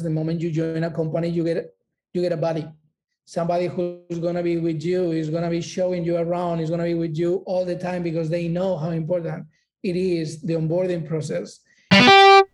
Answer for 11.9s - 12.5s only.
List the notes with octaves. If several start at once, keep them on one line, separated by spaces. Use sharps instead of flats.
G3
B3
G4